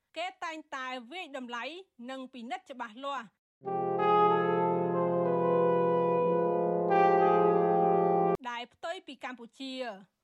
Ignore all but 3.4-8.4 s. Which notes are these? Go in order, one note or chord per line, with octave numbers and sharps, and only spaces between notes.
C3 F3 G#3 G4
G#4
A4
C5
B4
A2 F3 G#3
G4
G#4
G4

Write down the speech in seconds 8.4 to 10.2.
ដែលផ្ទុយពីកម្ពុជា